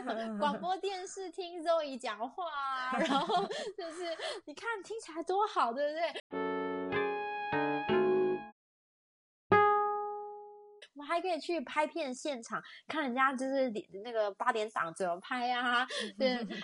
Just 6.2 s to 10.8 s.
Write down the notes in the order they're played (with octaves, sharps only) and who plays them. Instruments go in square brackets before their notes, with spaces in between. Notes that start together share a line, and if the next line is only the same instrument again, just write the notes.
[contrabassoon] F#2 [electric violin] A4
[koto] G#4 C5 D5 [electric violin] G#5
[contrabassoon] D3 [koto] D#4
[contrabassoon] G#1 [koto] A3 F4 [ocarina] F#4
[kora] G#4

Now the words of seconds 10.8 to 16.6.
我们还可以去拍片现场看人家就是那个八点档怎么拍啊，对，